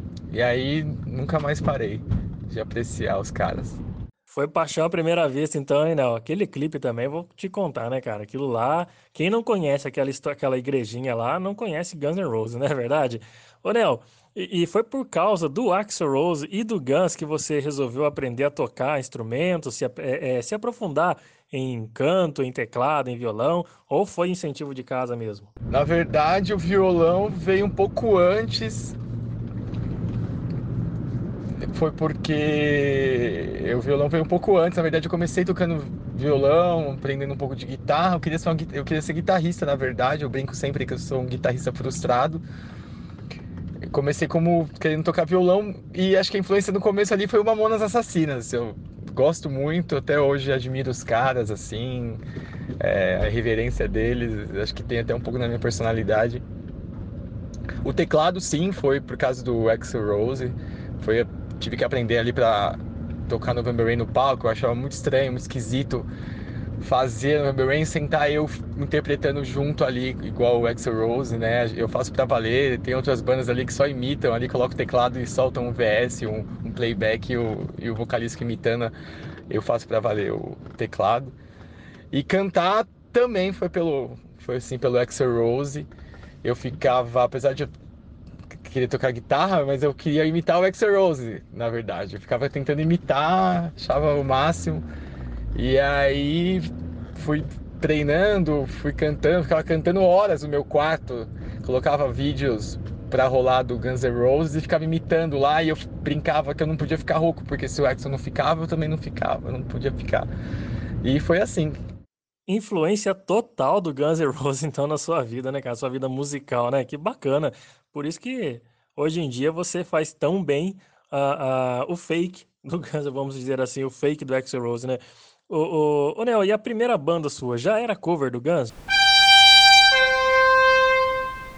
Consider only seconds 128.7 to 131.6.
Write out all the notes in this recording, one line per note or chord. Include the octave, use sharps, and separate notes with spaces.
G5
C5